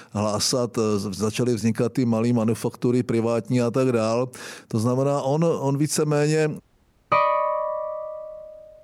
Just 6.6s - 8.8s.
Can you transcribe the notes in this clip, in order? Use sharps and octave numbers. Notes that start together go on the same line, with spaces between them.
D5 D#5 B5 C#6 D6 D7